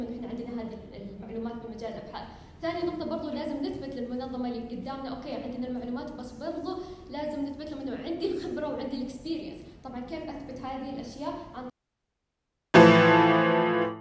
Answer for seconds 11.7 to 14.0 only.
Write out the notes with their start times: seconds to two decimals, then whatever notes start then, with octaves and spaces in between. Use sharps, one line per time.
12.74 A2 E3 F3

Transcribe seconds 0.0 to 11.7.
انه إحنا عندنا هذه المعلومات بمجال الأبحاث. ثاني نقطة برضو لازم نثبت للمنظمة اللي قدامنا. okay عندنا المعلومات بس برضو لازم نثبت لهم إنه عندي الخبرة وعندي ال experience، طبعا كيف اثبت هذه الأشياء عن